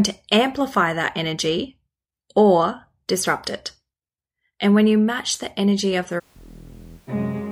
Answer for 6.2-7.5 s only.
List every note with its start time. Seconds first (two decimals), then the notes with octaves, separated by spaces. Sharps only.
6.35 E1
7.08 F#2 C3 G#3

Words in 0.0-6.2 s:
to amplify that energy or disrupt it. And when you match the energy of the